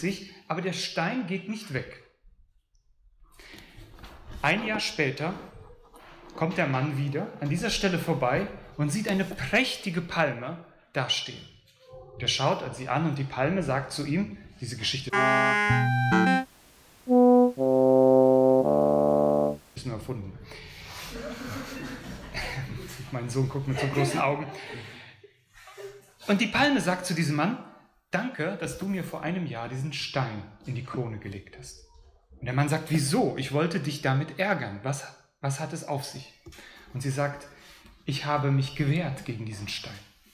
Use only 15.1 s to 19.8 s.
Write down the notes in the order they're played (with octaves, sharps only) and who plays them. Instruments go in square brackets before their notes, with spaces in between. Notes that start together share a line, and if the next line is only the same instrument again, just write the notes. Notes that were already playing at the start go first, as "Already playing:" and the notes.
[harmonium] C3 G4 [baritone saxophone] G#3
[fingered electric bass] B2 [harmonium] G5
[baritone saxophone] A2 [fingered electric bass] F#3
[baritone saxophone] C4
[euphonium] B3
C3
D2